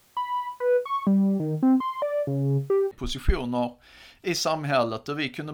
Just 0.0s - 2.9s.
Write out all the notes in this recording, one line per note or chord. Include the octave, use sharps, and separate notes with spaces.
B5
B4
C#6
G3
D#3
C4
C6
D5
C#3
G4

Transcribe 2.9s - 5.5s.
positioner i samhället och vi kunde